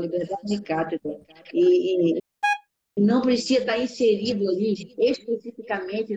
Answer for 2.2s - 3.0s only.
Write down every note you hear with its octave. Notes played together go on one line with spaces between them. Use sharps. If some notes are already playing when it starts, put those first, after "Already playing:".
G#5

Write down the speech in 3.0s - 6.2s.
e não precisa estar inserido ali especificamente